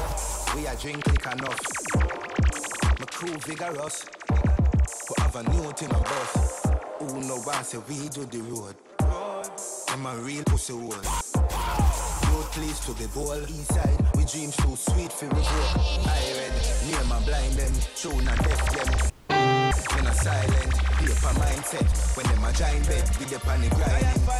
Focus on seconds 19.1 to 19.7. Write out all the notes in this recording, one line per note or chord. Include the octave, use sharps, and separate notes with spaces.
D3 G4
C3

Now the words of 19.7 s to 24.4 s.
When I silent, paper mindset. When them a giant bed, we the panic grinding.